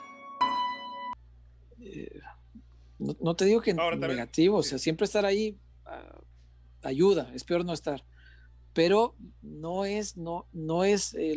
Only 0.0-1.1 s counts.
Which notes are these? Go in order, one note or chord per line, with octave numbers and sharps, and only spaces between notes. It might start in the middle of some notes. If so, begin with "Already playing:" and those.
Already playing: C#6
B5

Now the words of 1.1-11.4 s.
eh, no, no te digo que Ahora, negativo, o sea, siempre estar ahí ah, ayuda, es peor no estar. Pero no es, no, no es eh,